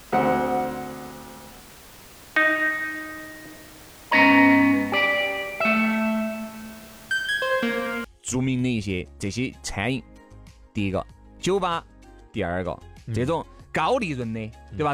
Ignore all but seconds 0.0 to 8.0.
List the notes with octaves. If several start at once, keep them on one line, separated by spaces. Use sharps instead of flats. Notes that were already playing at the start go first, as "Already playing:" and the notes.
D2 C4 F#5
D#4
G#2 B3 C#4 C#5 D#5 A#5
G4 D5
A3 E5
G6
G#6
C5
A#3